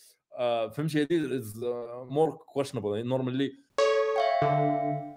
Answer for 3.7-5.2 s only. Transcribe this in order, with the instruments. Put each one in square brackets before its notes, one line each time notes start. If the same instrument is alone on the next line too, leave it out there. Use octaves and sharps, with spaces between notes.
[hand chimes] A4 [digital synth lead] C#5
[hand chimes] E5 F5 G5
[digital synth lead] D3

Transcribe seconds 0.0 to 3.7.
آه فهمتي هذه more questionable normalement